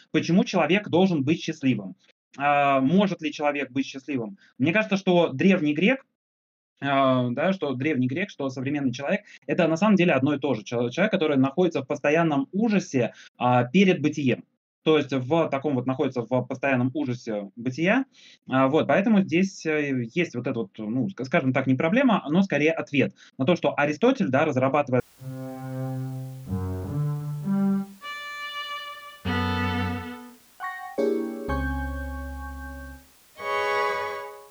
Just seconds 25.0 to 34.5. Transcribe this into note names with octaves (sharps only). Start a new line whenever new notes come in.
C3
F#2
D3
G3
D5
F#2 B3 A4
F#5 G5 C#6 A#6
A#3 D4 E4 G4 G#4 C#5
C#2 C4 C#5 G#5 C#6 G6
G#4 B4 C#5 D#5 C#6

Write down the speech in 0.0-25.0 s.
Почему человек должен быть счастливым? Может ли человек быть счастливым? Мне кажется, что древний грек да, что древний грек, что современный человек, это на самом деле одно и то же. Человек, который находится в постоянном ужасе а, перед бытием. То есть в таком вот находится в постоянном ужасе бытия. А, вот, поэтому здесь э, есть вот это вот, ну, скажем так, не проблема, но скорее ответ на то, что Аристотель, да, разрабатывая,